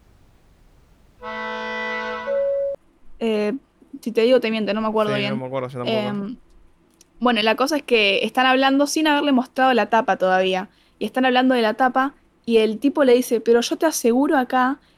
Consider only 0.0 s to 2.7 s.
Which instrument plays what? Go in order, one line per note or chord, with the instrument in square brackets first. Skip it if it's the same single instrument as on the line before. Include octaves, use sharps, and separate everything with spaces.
[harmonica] A3 B4
[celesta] C#5